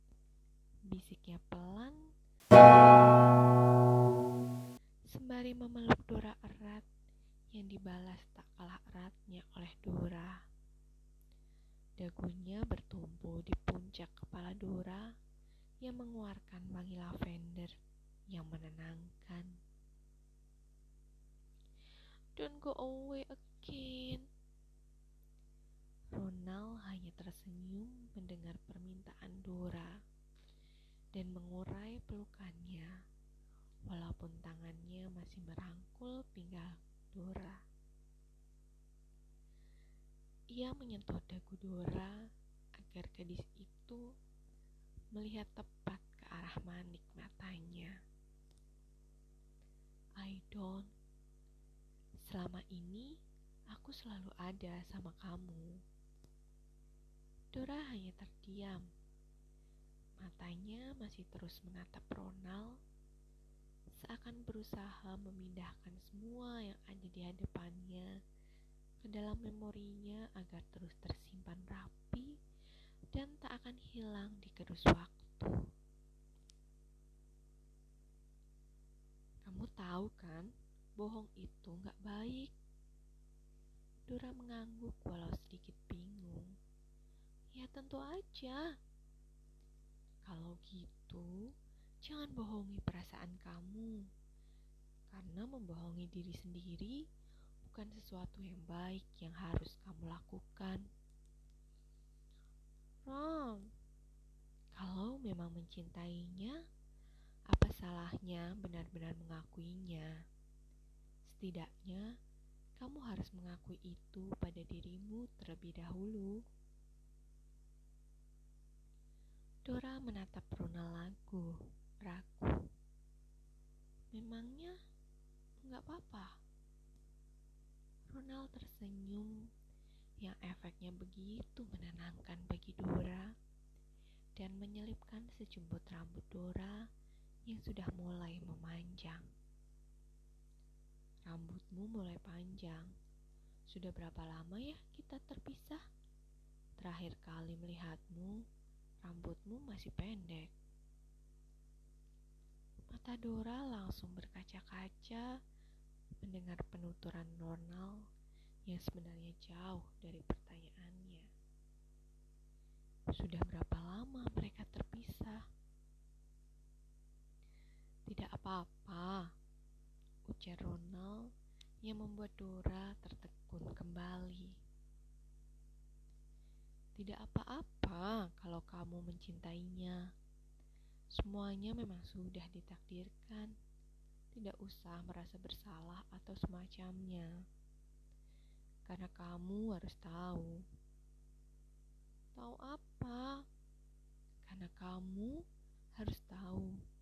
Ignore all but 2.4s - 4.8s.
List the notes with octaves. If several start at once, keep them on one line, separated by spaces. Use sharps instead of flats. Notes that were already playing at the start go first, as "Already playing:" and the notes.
B2 A3 F#4 E5 F5 G#5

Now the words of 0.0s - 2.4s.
Bisiknya pelan